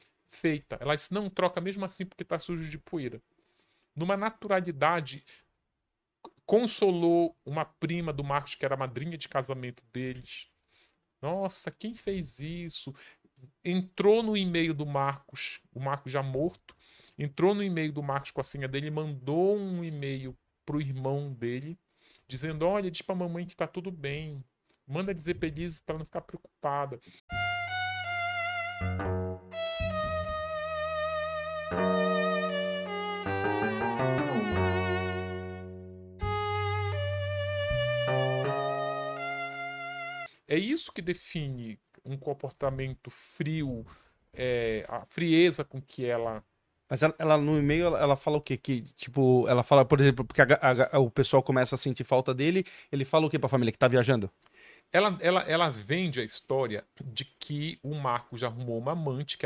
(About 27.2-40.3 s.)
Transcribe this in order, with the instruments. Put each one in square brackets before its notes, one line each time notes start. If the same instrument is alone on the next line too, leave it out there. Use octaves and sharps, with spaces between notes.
[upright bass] G2 [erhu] F5
[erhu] F#5
F5
[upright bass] F#2
G2
F#2
[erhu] E5
[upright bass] F#2
[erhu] D#5
[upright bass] F2
[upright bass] E2 [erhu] D#5
[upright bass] F2
[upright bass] F#2 [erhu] D#5
[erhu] D5
G#4
[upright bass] G2 [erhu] G4
[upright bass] G#2
A2
A#2
[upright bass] C3 [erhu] F#4
[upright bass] D3
G#2
F2
F#2
[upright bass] G2 [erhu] G#4
[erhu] D5
[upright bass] B2
C3
[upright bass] C#3 [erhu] D#5
[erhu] F5
F5